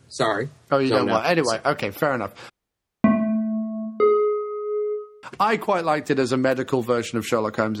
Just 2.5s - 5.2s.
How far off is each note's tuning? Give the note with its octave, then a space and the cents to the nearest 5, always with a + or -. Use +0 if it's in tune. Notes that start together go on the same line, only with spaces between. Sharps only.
A3 -5
G#4 +15